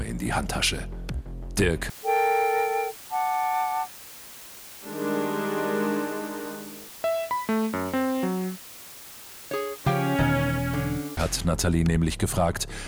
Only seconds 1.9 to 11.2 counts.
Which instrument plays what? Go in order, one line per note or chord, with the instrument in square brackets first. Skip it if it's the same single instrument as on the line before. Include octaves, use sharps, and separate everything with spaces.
[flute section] A4 A#4 G5
F#5 A5 D6
[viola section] D#3 G3 G#3 D4
[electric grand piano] E5
B5
A3
F#2
C4
F#3
[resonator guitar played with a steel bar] G#4 C#5
[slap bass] C#3 F3 [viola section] C#4 [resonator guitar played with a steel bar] G4 F5 G5
[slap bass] E1 B2 [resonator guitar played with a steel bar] D#3
[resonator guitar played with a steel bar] D3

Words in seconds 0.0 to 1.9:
in die Handtasche. Dirk